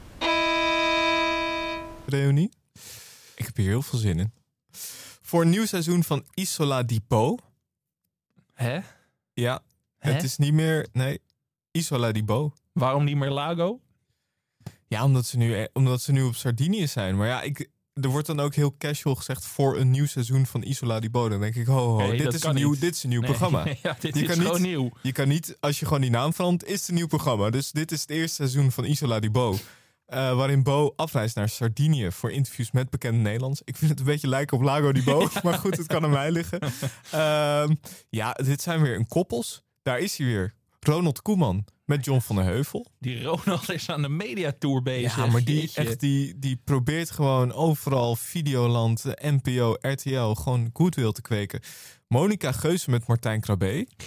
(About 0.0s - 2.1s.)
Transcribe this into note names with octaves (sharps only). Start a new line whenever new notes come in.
E4 D#5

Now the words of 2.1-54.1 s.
reunie. Ik heb hier heel veel zin in. Voor een nieuw seizoen van Isola di Po. Hè? Ja, Hè? het is niet meer... Nee, Isola di Bo. Waarom niet meer Lago? Ja, omdat ze nu, omdat ze nu op Sardinië zijn. Maar ja, ik, er wordt dan ook heel casual gezegd voor een nieuw seizoen van Isola di Bo. Dan denk ik, ho, ho, Nee, dit, is een nieuw, dit is een nieuw Nee, programma. ja, dit Je is kan gewoon niet- nieuw. Je kan niet, als je gewoon die naam verandert, is het een nieuw programma. Dus dit is het eerste seizoen van Isola di Bo. Eh, waarin Bo afreist naar Sardinië voor interviews met bekende Nederlands. Ik vind het een beetje lijken op Lago di Bo, maar goed, het kan aan mij liggen. Ehm, ja, dit zijn weer een koppels. Daar is hij weer. Ronald Koeman met John van der Heuvel. Die Ronald is aan de mediatour bezig. Ja, maar die, Jeetje. echt, die, die probeert gewoon overal Videoland, NPO, RTL gewoon goodwill te kweken. Monica Geuze met Martijn Krabbe.